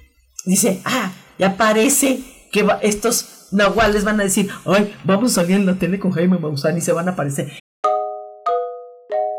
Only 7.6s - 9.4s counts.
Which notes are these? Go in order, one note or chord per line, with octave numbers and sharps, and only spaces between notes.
G#4 D#5 F#5 D#6
B4 F5 D#6
G#4 D#5 F#5